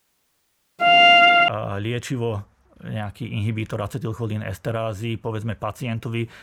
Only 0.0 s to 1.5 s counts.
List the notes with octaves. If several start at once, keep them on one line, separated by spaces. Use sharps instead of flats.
F5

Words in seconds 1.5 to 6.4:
liečivo nejaký inhibítor acetylcholín esterázy, povedzme pacientovi